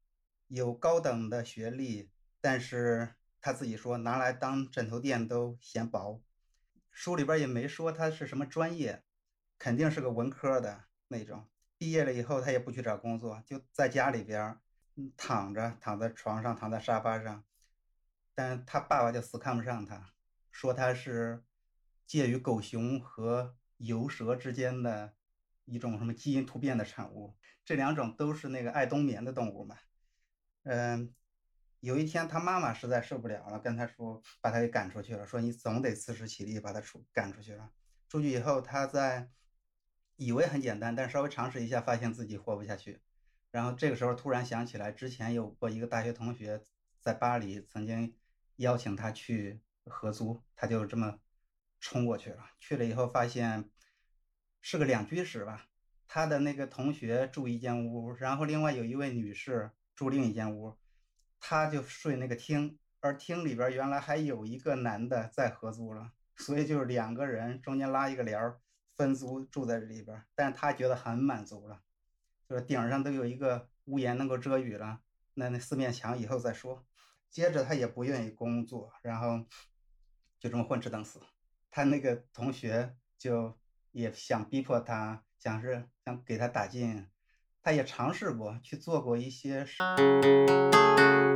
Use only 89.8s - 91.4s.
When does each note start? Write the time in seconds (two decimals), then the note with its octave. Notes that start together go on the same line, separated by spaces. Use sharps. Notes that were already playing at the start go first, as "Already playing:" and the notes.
Already playing: F#3
89.97 C#3
90.22 C#3
90.48 F#3
90.72 A3 G#4
90.97 C#3 F#4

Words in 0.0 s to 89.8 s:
有高等的学历，但是他自己说拿来当枕头垫都嫌薄。书里边也没说他是什么专业，肯定是个文科的那种。毕业了以后，他也不去找工作，就在家里边。躺着，躺在床上，躺在沙发上，但他爸爸就死看不上他，说他是介于狗熊和游蛇之间的一种什么基因突变的产物。这两种都是那个爱冬眠的动物嘛。嗯，有一天他妈妈实在受不了了，跟他说，把他给赶出去了，说你总得自食其力，把他出赶出去了。出去以后，他在以为很简单，但稍微尝试一下，发现自己活不下去。然后这个时候突然想起来，之前有过一个大学同学在巴黎曾经邀请他去合租，他就这么冲过去了。去了以后发现是个两居室吧，他的那个同学住一间屋，然后另外有一位女士住另一间屋，他就睡那个厅，而厅里边原来还有一个男的在合租了，所以就是两个人中间拉一个帘儿分租住在这里边，但他觉得很满足了。就是顶上都有一个屋檐能够遮雨了，那那四面墙以后再说。接着他也不愿意工作，然后就这么混吃等死。他那个同学就也想逼迫他，想是想给他打进，他也尝试过去做过一些